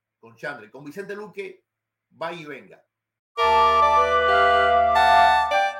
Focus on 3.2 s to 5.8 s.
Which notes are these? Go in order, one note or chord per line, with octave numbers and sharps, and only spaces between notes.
D#2 A#4 E5 A5 D6
D5
B4
G4 F5
F#5 A5
D5 G5